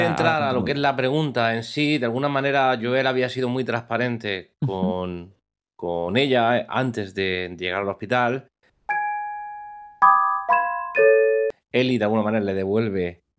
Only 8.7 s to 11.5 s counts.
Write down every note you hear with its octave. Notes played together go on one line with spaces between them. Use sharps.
G#5 G#6 D7
G5 B5 D6 D#6 G#6
F5 B5 C6 G#6 E7
A4 C#5 A6 D#7